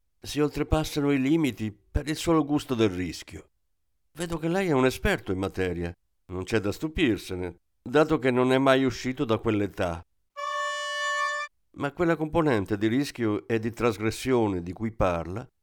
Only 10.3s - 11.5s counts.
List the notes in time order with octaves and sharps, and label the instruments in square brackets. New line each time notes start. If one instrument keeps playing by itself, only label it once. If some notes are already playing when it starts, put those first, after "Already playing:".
[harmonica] D5 C#6 D6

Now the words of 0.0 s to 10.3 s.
si oltrepassano i limiti per il solo gusto del rischio. Vedo che lei è un esperto in materia. Non c'è da stupirsene, dato che non è mai uscito da quell'età.